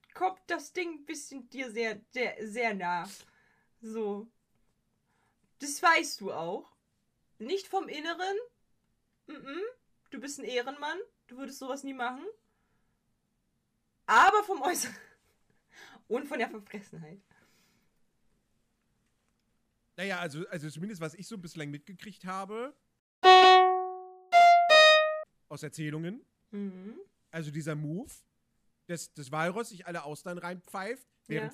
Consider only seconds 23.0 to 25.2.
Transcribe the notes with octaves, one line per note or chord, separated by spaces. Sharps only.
F#4
F5
D#5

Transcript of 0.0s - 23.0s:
kommt das Ding ein bisschen dir sehr, sehr, sehr nah. So. Das weißt du auch. Nicht vom Inneren. Mm -mm. Du bist ein Ehrenmann. Du würdest sowas nie machen. Aber vom Äußeren. Und von der Verfressenheit. Naja, also, also zumindest was ich so bislang mitgekriegt habe,